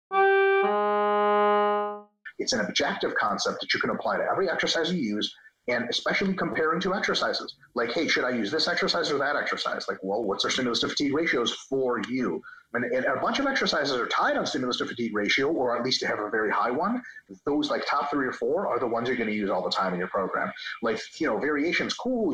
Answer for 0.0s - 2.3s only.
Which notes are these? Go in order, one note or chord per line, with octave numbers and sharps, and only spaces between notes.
G4
G#3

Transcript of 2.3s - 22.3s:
It's an objective concept that you can apply to every exercise you use, and especially comparing two exercises. Like, hey, should I use this exercise or that exercise? Like, well, what's their stimulus to fatigue ratios for you? And, and a bunch of exercises are tied on stimulus to fatigue ratio, or at least have a very high one. Those like top three or four are the ones you're going to use all the time in your program. Like, you know, variations, cool.